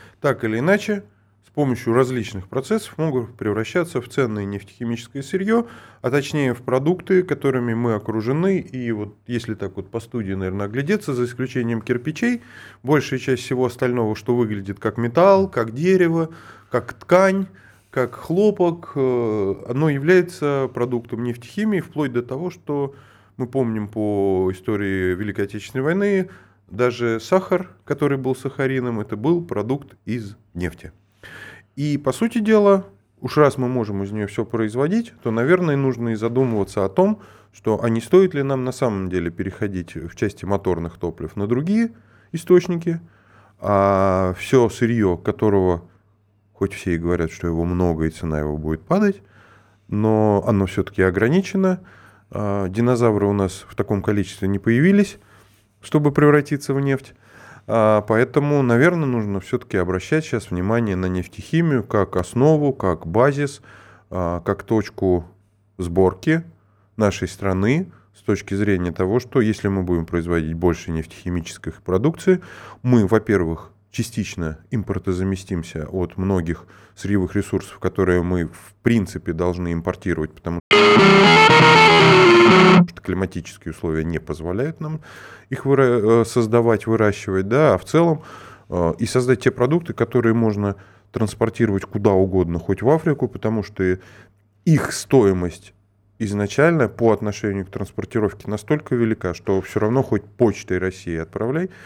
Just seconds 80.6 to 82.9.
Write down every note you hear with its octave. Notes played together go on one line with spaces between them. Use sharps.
A2 G#4
E3 G3 G4
E2 G#4
A4
C3 E3 A#4
A#4
E2 A4
G#4
C3 E3 G4
F#4
A2 F4
F3 G#3 F#4